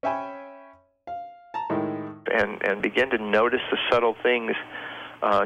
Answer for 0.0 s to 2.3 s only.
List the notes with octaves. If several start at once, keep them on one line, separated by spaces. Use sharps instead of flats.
C#4 C#5 E5 G5 G#5 B5
F5
A5 A#5
A2 D#3 G#3 E4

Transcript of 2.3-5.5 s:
and and begin to notice the subtle things uh,